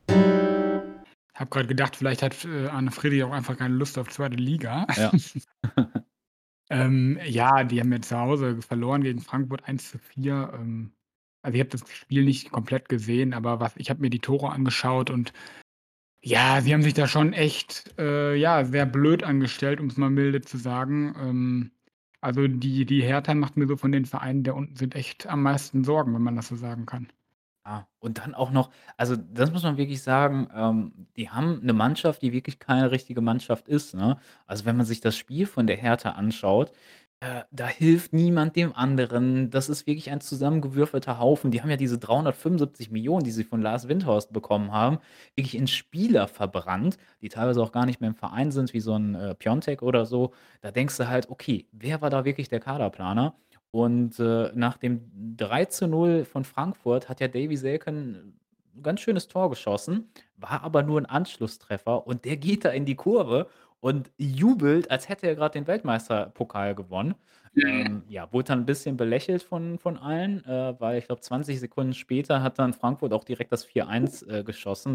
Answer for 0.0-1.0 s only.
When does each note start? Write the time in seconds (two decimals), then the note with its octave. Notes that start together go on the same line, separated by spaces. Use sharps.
0.09 F#3 G3 D#4 E4